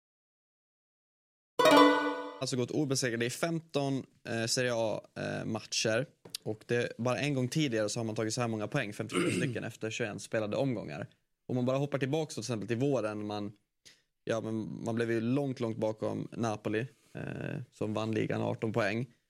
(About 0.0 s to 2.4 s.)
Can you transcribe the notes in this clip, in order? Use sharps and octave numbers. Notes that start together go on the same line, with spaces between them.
B4
D#5
D4
B4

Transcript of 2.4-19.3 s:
alltså gått obesegrade i 15 eh, Serie A-matcher. och det, bara en gång tidigare så har man tagit så här många poäng, 54 stycken efter 21 spelade omgångar. Om man bara hoppar tillbaka till exempel till våren, man, ja, men man blev ju långt, långt bakom Napoli eh, som vann ligan 18 poäng